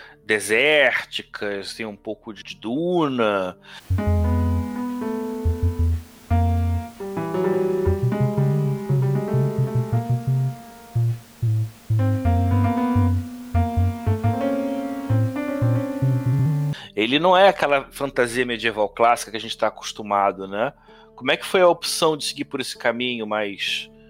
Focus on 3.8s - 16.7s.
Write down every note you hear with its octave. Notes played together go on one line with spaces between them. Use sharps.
F#2
G#3
F2
E2
B3
F2
B3
A3
E2
F2
E2
F2 A#3
G3
E3
F#3
G3
F#3
F2 G3
B2
G#3
C3
C#3 G3
D3
C#3
C#3 F#3
C3
G3
C#3
G#3
A3
C3
C#3
C3
A3
B2
A#2 A#3
B2
C3
A#2
A#2
A2
A2
G#2 C4
F2 A#3
F#2
G2 B3
A#3
B3
G2
F#2
F2 A#3
F2
F#2
G2 A3
G#2 A#3
C4
C#4
A2 C4
D4
C#4
A#2 C4
C#4
C3
B2
B2
C#3
C3
D#3
D3